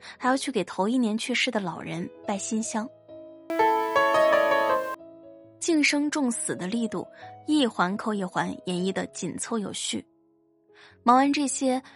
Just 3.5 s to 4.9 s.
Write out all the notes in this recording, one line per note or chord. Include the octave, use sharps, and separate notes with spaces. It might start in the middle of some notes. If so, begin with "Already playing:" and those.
Already playing: E4
A4
C#5
D#5
D5
C#5
C5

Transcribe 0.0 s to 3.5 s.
还要去给头一年去世的老人拜新香。